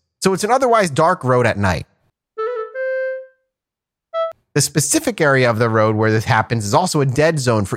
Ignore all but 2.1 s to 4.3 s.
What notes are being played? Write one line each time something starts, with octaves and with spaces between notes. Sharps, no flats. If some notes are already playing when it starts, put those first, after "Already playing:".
A4
B4
A4
C5
E5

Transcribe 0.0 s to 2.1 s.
So it's an otherwise dark road at night.